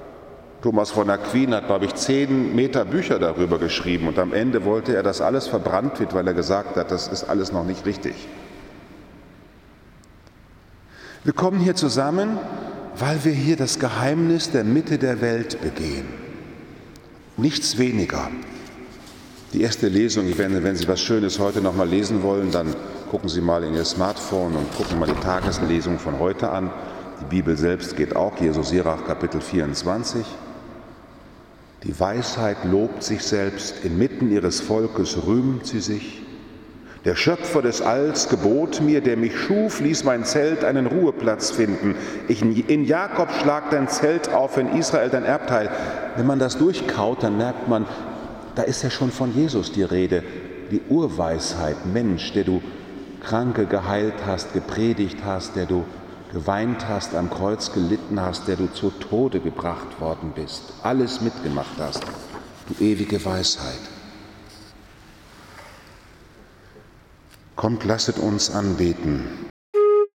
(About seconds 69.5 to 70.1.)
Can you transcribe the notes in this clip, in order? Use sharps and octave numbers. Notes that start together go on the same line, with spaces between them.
G#4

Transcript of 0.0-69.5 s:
Thomas von Aquin hat, glaube ich, zehn Meter Bücher darüber geschrieben und am Ende wollte er, dass alles verbrannt wird, weil er gesagt hat, das ist alles noch nicht richtig. Wir kommen hier zusammen, weil wir hier das Geheimnis der Mitte der Welt begehen. Nichts weniger. Die erste Lesung, wenn, wenn Sie was Schönes heute noch mal lesen wollen, dann gucken Sie mal in Ihr Smartphone und gucken mal die Tageslesung von heute an. Die Bibel selbst geht auch, Jesus Sirach Kapitel 24. Die Weisheit lobt sich selbst, inmitten ihres Volkes rühmt sie sich. Der Schöpfer des Alls gebot mir, der mich schuf, ließ mein Zelt einen Ruheplatz finden. Ich, in Jakob schlag dein Zelt auf, in Israel dein Erbteil. Wenn man das durchkaut, dann merkt man, da ist ja schon von Jesus die Rede, die Urweisheit, Mensch, der du Kranke geheilt hast, gepredigt hast, der du geweint hast, am Kreuz gelitten hast, der du zu Tode gebracht worden bist, alles mitgemacht hast, du ewige Weisheit. Kommt, lasset uns anbeten.